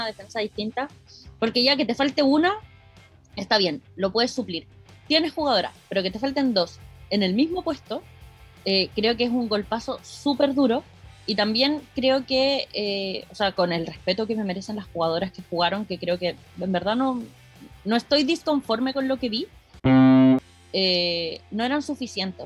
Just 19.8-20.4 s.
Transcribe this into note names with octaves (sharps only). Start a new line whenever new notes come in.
C3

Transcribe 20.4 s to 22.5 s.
eh, no eran suficientes.